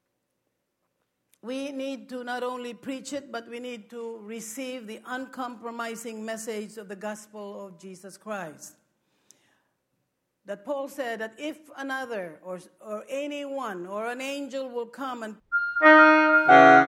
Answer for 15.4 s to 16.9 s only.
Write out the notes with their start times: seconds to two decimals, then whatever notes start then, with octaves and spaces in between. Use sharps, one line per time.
15.53 F6
15.82 D#4 A#6
15.98 F6
16.33 F6
16.48 C#3 E3 F#5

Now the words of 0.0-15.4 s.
We need to not only preach it, but we need to receive the uncompromising message of the gospel of Jesus Christ. That Paul said that if another or, or anyone or an angel will come and